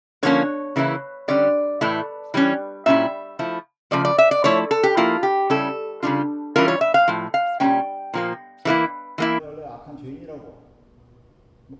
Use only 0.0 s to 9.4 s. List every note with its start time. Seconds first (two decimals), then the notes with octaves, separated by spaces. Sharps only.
0.23 D3 F3 A#3 C#4 C#5
0.76 C#3 E3 A#3 C#4 E4
1.28 D3 G3 C#4 D5
1.81 A2 E3 A3 E4
2.34 E3 G3 C#4
2.86 A#2 G3 C#4 E4 E5
3.39 F3 A3 E4
3.91 C#3 F3 A3 D5
4.05 D5
4.18 E5
4.31 D5
4.44 F3 A3 E4 C#5
4.71 A4
4.83 G4
4.97 F3 A#3 E4 F4
5.23 G4
5.50 C#3 G3 C#4 E4 A4
6.03 C#3 G3 D4 F4
6.56 E3 G3 C#4 F4 A#4
6.68 C#5
6.81 E5
6.94 F5
7.08 A2 F3
7.34 F5
7.60 A#2 G3 A#3 C#4 G5
8.14 A#2 F3 A#3
8.65 E3 G3 A#3 E4
9.18 E3 A#3 E4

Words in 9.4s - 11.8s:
원래 악한 죄인이라고 뭐